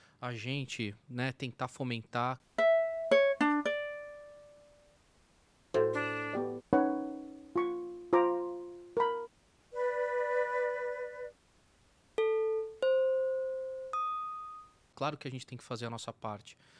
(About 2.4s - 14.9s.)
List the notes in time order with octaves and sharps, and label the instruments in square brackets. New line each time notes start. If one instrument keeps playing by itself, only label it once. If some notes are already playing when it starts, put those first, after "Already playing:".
[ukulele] E5
C#5
D4
D5
[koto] A2 [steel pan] F#4 C5
[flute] D4
[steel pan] B3 G4 D5
C#4 D#4 B4 C#5 F#5
F4 C#6
F4 C5 A#5 D6
A#4 B5
[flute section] B4 D5
[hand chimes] A4
C5
D#6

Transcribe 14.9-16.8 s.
Claro que a gente tem que fazer a nossa parte,